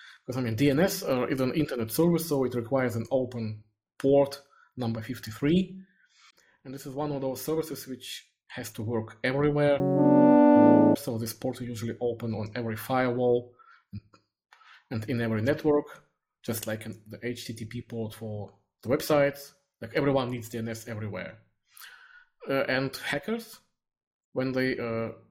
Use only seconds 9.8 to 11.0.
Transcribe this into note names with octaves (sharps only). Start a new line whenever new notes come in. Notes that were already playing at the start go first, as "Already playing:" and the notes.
Already playing: C#3 F#3
B3 D4
A2 E3 G#3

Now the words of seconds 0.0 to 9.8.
Because I mean, DNS uh, is an internet service, so it requires an open port number 53. And this is one of those services which has to work everywhere.